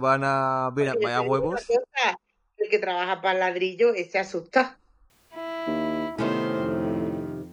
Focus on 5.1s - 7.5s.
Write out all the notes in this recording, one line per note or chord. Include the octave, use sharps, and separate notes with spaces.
E4
D#2
A2 C3 D#3 B3 C#4 C5
F2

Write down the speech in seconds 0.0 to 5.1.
van a... Mira, Oye, vaya huevos. cosa, El que trabaja para el ladrillo, ese asusta.